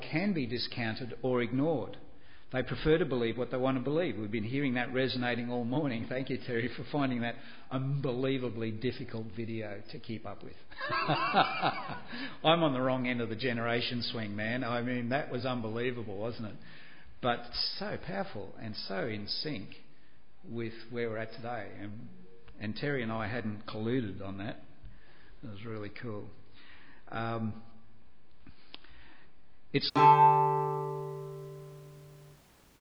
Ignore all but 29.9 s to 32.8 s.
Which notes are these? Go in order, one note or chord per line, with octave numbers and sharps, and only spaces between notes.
D3 G4 A4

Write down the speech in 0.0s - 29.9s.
can be discounted or ignored. They prefer to believe what they want to believe. We've been hearing that resonating all morning. Thank you, Terry, for finding that unbelievably difficult video to keep up with. I'm on the wrong end of the generation swing, man. I mean, that was unbelievable, wasn't it? But so powerful and so in sync with where we're at today. And, and Terry and I hadn't colluded on that. It was really cool. Um, it's